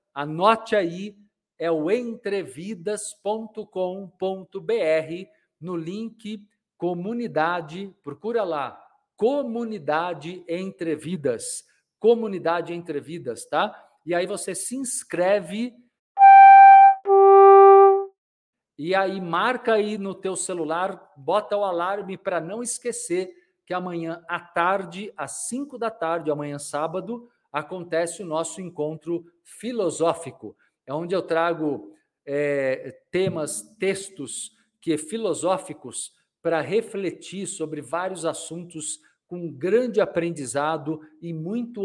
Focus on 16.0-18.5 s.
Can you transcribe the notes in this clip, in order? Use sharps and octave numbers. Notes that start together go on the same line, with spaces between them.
G5
G4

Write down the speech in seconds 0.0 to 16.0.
Anote aí, é o entrevidas.com.br no link comunidade, procura lá, comunidade Entre Vidas, comunidade Entre Vidas, tá? E aí você se inscreve